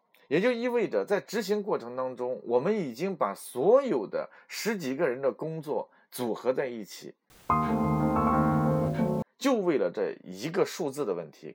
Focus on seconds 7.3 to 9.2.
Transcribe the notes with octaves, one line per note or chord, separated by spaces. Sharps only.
D#2 C6 D#6
D#3 A3 C4
D#2
D#3 A3 C4
D#2 C#6 E6
C#6 E6
D#3 A3 C4
D#2
D#3 A3 C4
G#1
F#3 A3 C4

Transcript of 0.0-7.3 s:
也就意味着在执行过程当中，我们已经把所有的十几个人的工作组合在一起。